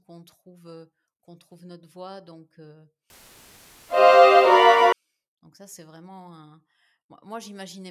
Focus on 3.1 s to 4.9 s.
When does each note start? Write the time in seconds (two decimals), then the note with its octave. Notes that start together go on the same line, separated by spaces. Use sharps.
3.93 G4 C5 D#5 F5
4.47 F#4 A#4 D5 F5 B5